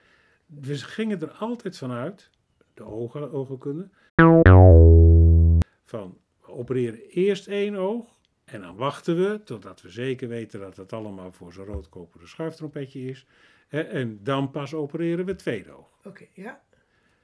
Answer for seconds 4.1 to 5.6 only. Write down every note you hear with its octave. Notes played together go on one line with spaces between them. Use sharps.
E3
F#2
E2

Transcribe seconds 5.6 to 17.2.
van we opereren eerst één oog en dan wachten we totdat we zeker weten dat het allemaal voor zo'n roodkoperen schuiftrompetje is. Hè, en dan pas opereren we het tweede oog. Oké, ja.